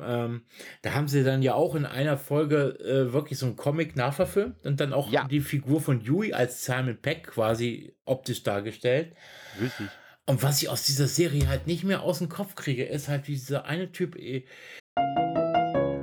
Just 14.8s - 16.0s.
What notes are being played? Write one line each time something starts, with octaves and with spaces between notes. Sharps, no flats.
C#3 F5
E3 F5
E3 E5
E3 F5
C#2 C#5